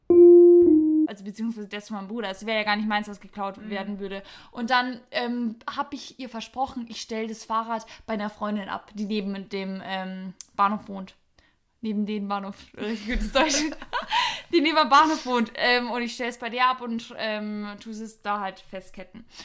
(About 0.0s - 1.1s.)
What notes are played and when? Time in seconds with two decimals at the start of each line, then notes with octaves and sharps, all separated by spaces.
0.10 F4
0.66 D#4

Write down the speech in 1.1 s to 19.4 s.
Also beziehungsweise das von meinem Bruder. Es wäre ja gar nicht meins, was geklaut Mhm. werden würde. Und dann ähm, habe ich ihr versprochen, ich stelle das Fahrrad bei einer Freundin ab, die neben dem ähm, Bahnhof wohnt. Neben dem Bahnhof, richtig gutes Deutsch. die neben dem Bahnhof wohnt. Ähm, und ich stelle es bei der ab und ähm, tue es da halt festketten.